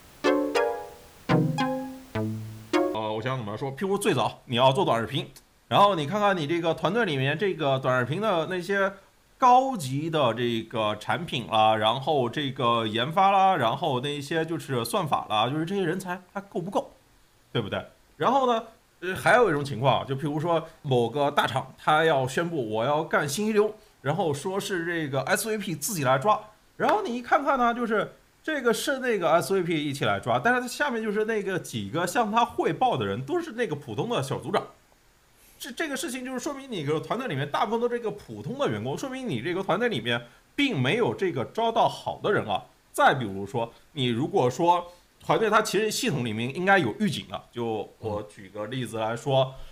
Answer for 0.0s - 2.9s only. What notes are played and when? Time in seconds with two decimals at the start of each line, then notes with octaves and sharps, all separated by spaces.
0.24 D4 F#4 A4 C5 C#5
0.55 G#4 A#4 B4 D5 F5 G#5
1.29 C3 D#3 F3 B3 C4
1.58 C4 G#5
2.15 A2
2.73 D#4 F4 F#4 C#5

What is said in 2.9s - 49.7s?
我想怎么说？譬如最早你要做短视频，然后你看看你这个团队里面这个短视频的那些。高级的这个产品啦，然后这个研发啦，然后那些就是算法啦，就是这些人才还够不够，对不对？然后呢，呃，还有一种情况，就譬如说某个大厂，他要宣布我要干新一流，然后说是这个 SVP 自己来抓，然后你一看看呢，就是这个是那个 SVP 一起来抓，但是他下面就是那个几个向他汇报的人都是那个普通的小组长。这这个事情就是说明你个团队里面大部分都这个普通的员工，说明你这个团队里面并没有这个招到好的人啊。再比如说，你如果说团队它其实系统里面应该有预警的，就我举个例子来说，